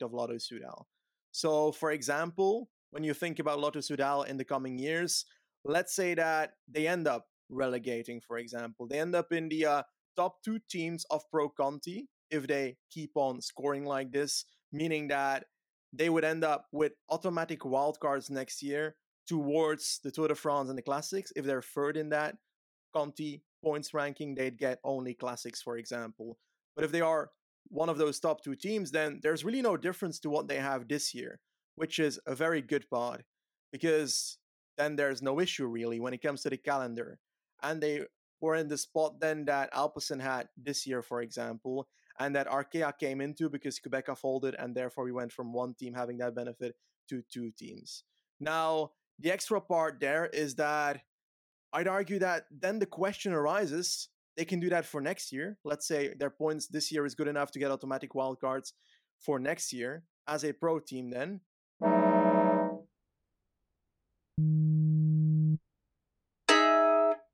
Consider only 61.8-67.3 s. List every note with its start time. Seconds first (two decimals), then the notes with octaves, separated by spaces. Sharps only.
61.82 C#3 E3 F#3 G3 A3 D#4
64.38 D#3
66.49 D#4 G#4 E5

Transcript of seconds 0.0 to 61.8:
of Lotto Soudal. So, for example, when you think about Lotto Soudal in the coming years, let's say that they end up relegating, for example, they end up in the uh, top two teams of Pro Conti if they keep on scoring like this, meaning that they would end up with automatic wildcards next year towards the Tour de France and the Classics. If they're third in that Conti points ranking, they'd get only Classics, for example. But if they are one of those top two teams, then there's really no difference to what they have this year, which is a very good part because then there's no issue really when it comes to the calendar. And they were in the spot then that Alpecin had this year, for example, and that Arkea came into because Qhubeka folded, and therefore we went from one team having that benefit to two teams. Now, the extra part there is that I'd argue that then the question arises they can do that for next year. Let's say their points this year is good enough to get automatic wildcards for next year as a pro team, then